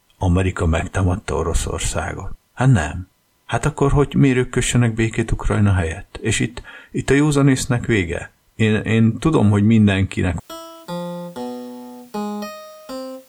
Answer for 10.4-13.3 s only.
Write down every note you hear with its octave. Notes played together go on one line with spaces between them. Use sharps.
E4
F3
B2
G#3
D#5
C4